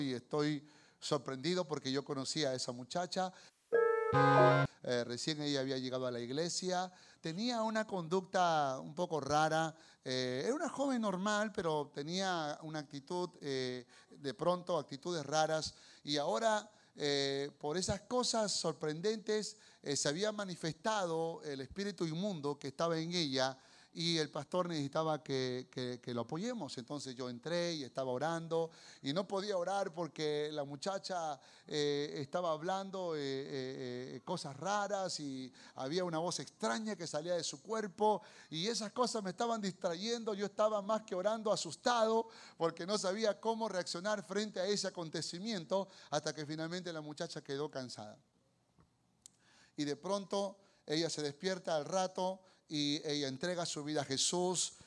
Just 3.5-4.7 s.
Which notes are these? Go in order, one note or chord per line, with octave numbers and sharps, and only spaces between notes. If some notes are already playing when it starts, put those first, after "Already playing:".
A4 A#4 D5
C#3 G#4 B4 C5
F#4 D#5 A5
C5 F5